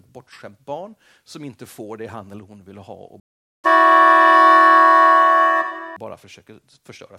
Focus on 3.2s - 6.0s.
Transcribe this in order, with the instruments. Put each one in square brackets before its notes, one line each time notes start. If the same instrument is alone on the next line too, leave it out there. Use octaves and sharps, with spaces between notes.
[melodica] E4 F#4 D5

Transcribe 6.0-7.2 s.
bara försöker förstöra